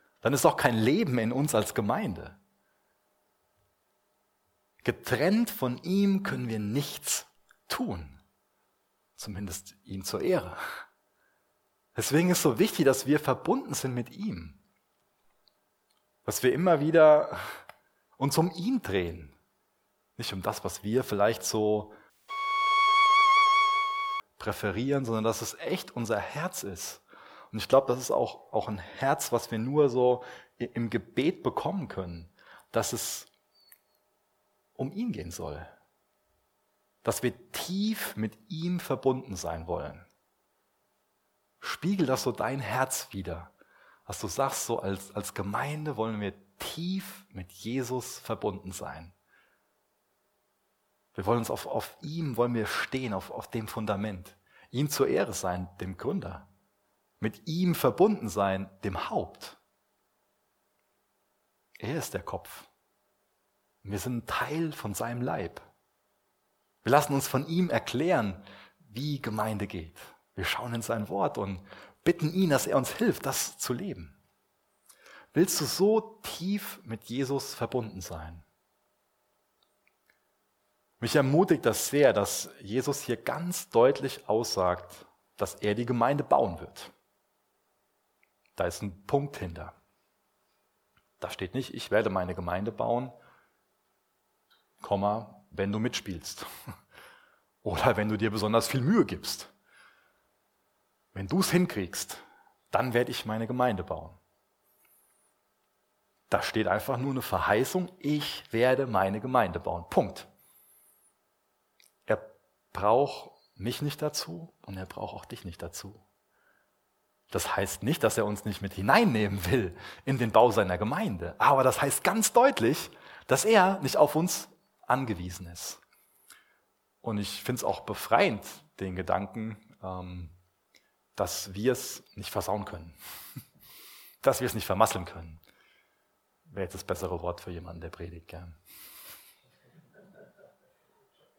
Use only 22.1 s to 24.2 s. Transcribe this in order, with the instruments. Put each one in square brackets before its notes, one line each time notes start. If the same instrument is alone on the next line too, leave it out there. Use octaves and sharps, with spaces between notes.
[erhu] C#6